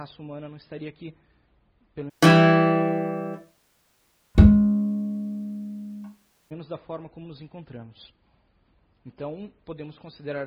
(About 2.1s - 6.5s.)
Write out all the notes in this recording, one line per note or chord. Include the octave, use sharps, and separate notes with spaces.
E3 G3 E4
G#3 C#4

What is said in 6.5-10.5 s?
menos da forma como nos encontramos. Então, podemos considerar